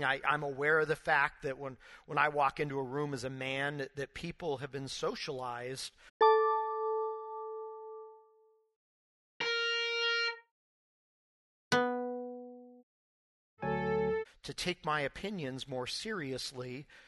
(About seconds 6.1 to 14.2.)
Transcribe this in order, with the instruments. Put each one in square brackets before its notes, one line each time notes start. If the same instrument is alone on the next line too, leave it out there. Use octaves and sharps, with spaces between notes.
[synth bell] A4 A5 D6
[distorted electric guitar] A#4
[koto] B3
[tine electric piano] D2 F#3 G#5 [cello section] A4